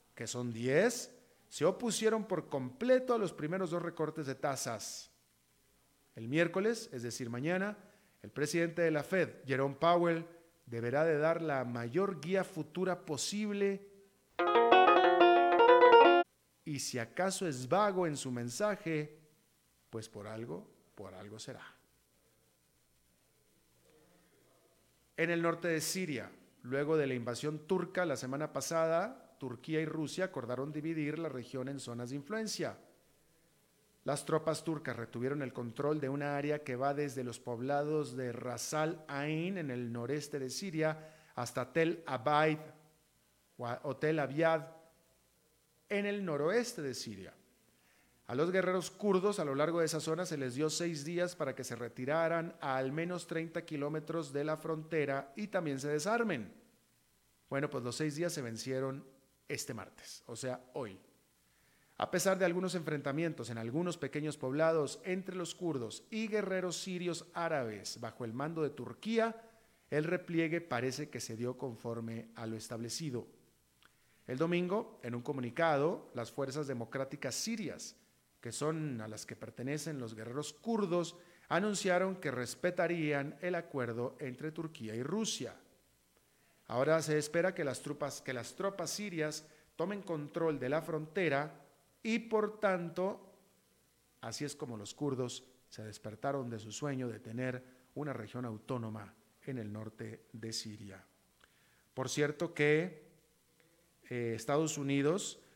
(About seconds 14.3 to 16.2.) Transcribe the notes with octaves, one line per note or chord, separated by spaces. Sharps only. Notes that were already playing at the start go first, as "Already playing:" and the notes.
F3
G#4
A#3
C#4 F#4
F3 G#4
F#4
F3
A#3 F4
C#4
F3
A#4
F3 B4
A#3 B4
A#4
C#4 F4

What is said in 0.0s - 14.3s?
que son 10, se opusieron por completo a los primeros dos recortes de tasas. El miércoles, es decir, mañana, el presidente de la Fed, Jerome Powell, deberá de dar la mayor guía futura posible